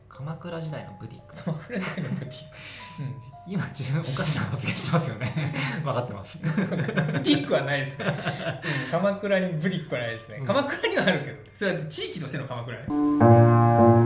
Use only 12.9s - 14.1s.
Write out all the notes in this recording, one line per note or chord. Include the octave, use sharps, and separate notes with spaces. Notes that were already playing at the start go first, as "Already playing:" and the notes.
Already playing: D3
A#2
A#2